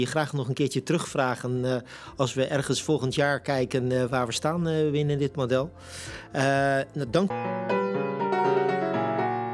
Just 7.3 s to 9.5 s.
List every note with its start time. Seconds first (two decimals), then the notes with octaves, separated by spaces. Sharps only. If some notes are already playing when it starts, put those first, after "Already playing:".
Already playing: A#2 B4
7.44 F#3
7.69 G3 B4
7.94 C#3
8.20 G3 A#4
8.32 F#4
8.38 A#4
8.44 C#3 G4
8.56 F#4
8.68 F#3 F#4
8.81 E4
8.94 A#2 E4
9.06 E4
9.18 A#2 F#4